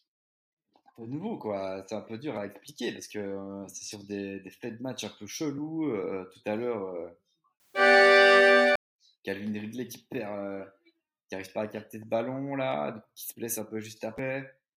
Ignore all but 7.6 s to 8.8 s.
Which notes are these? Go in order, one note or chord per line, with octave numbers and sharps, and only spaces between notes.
B3 G4 D5 F#5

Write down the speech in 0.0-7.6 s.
de nouveau, quoi. C'est un peu dur à expliquer parce que euh, c'est sur des, des faits de match un peu chelous. Euh, tout à l'heure, euh,